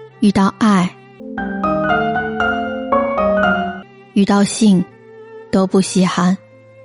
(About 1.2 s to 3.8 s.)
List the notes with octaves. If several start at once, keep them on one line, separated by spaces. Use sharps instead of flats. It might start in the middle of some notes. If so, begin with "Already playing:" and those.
Already playing: A3 C4
G3 G5 G6
D#3 D#5 D#6
F#6
A3 F5 F6
A3 F#5 F#6
C4 F5 F6
C4
A#3 C#5 C#6
G3 D#5 D#6
F#6
F#3 F5 F6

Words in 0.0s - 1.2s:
遇到爱，